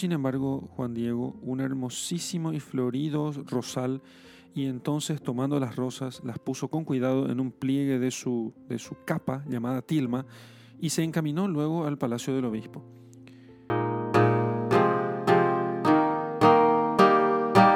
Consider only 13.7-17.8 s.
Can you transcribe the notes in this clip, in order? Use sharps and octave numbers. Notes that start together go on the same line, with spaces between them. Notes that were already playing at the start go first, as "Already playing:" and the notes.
Already playing: A#2 G#3 D#4
A#2 G#3 D#4
C3 F3 G#3 C4
C3 F3 G#3 C4
D#3 A#3 D#4
D#3 A#3 D#4
G3 A#3 D#4 G4
G3 A#3 D#4 G4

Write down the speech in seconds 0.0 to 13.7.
sin embargo, Juan Diego un hermosísimo y florido rosal y entonces tomando las rosas las puso con cuidado en un pliegue de su, de su capa llamada tilma y se encaminó luego al palacio del obispo.